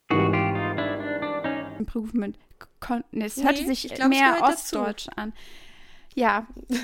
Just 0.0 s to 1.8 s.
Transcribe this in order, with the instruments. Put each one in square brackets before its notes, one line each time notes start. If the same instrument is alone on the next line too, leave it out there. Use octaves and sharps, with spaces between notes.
[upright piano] G#1 G#2 E3 G3 [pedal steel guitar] F#4 G#4
[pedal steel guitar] F4 G4
D#4 F4
D4 E4
D4
D4
C#4 D#4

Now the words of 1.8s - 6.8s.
Improvement? Kon es nee, hört sich glaub, mehr ostdeutsch dazu. an. Ja,